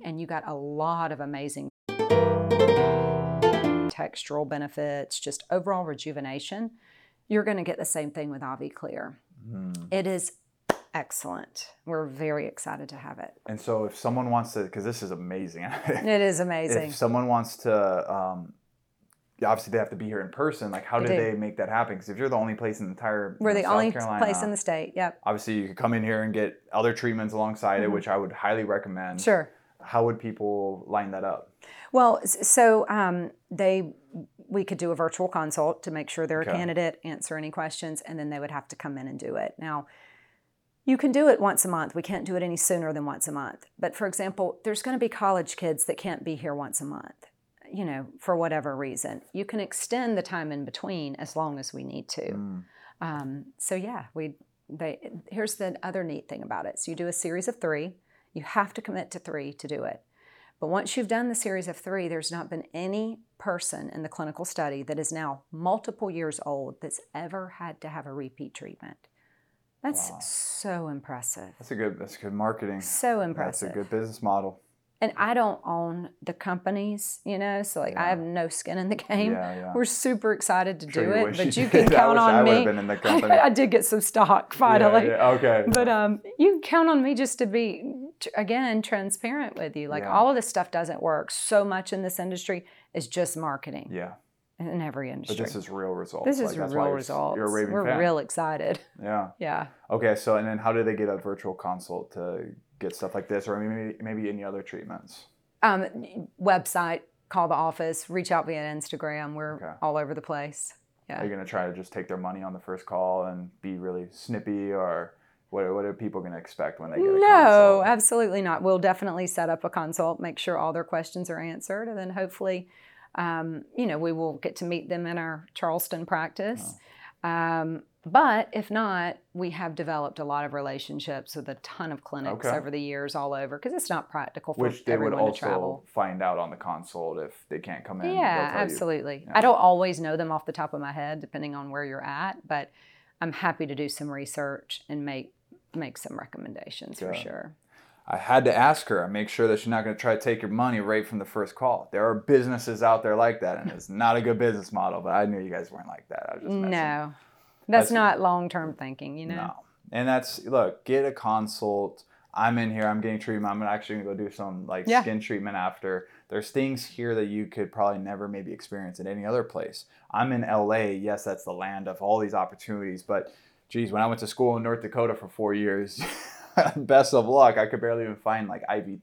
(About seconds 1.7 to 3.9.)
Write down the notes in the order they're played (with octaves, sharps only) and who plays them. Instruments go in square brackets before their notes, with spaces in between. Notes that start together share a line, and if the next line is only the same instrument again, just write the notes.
[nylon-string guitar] G4
A4
G2 E3 G4 A#4
G4 A#4
A4 C5
G4 A#4
E2 C3 E3
F2 E3 F4 A4
E4 G4
D4 F4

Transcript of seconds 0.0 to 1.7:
and you got a lot of amazing